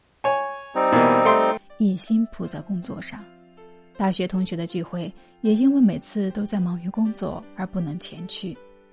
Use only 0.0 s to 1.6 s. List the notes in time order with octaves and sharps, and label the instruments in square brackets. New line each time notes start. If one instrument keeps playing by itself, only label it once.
[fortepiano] C#5 G#5
[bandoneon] G3 C4 D#4
[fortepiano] B2 E3 A#3
A3 G5 C6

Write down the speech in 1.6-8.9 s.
一心扑在工作上。大学同学的聚会也因为每次都在忙于工作而不能前去。